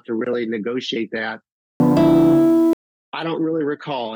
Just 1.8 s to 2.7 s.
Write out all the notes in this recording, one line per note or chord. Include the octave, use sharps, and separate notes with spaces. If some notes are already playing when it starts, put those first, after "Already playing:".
Already playing: D3 F3 B3
E4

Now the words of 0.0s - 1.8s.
to really negotiate that?